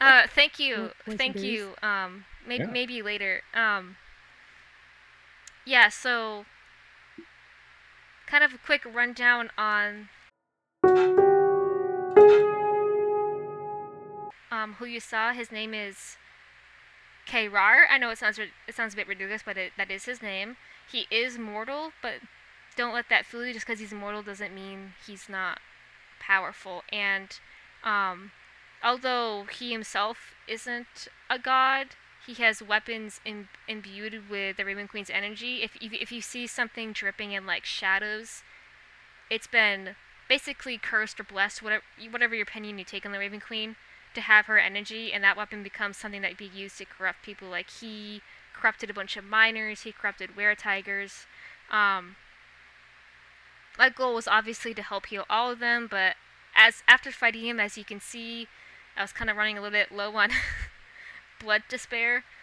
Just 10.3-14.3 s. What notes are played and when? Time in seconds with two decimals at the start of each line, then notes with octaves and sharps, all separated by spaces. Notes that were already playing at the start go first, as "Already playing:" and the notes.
10.84 F#4
11.17 G4
12.16 G#4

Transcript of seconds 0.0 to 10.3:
uh, thank you, Well, poison thank you. Um, maybe Yeah. maybe later. Um, yeah. So, kind of a quick rundown on